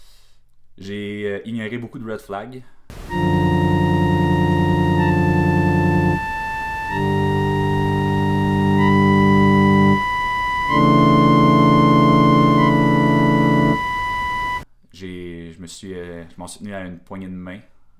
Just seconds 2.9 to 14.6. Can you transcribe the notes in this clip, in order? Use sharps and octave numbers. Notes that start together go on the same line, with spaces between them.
F#2 D3 F3 A#5
A5
G2 D3 G3 A#5
B5
C#3 E3 A3 D4 C6
B5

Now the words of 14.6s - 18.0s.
J'ai, je me suis, euh, je m'en suis tenu à une poignée de main